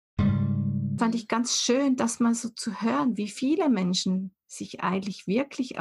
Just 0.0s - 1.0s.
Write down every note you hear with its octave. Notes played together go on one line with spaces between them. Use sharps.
G#2 C#3 G3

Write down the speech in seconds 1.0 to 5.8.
fand ich ganz schön, dass man so zu hören, wie viele Menschen sich eigentlich wirklich